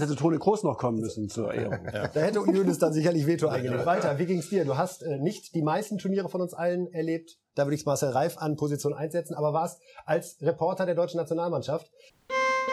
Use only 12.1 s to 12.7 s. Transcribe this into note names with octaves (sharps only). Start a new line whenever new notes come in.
C5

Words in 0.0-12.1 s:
Das hätte Toni Kroos noch kommen müssen zur Ehrung. Ja. Da hätte Union dann sicherlich Veto eingelegt. Weiter, wie ging's dir? Du hast äh, nicht die meisten Turniere von uns allen erlebt. Da würde ich Marcel Reif an Position einsetzen, aber warst als Reporter der deutschen Nationalmannschaft